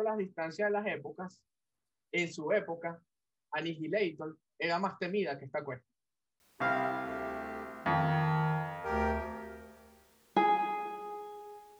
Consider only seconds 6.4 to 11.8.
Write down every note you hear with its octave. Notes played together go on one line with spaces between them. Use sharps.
C2 E4 G4 F5
D2 A3 G4
F2 D#3 E6
D2 G4 A#4 G5
G#4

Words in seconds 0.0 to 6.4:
las distancias de las épocas, en su época, Annihilator era más temida que esta quest.